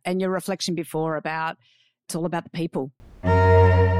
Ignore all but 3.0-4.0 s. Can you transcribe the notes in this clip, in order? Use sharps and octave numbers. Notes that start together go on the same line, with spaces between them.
F#2 A#4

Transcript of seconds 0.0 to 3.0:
And your reflection before about it's all about the people.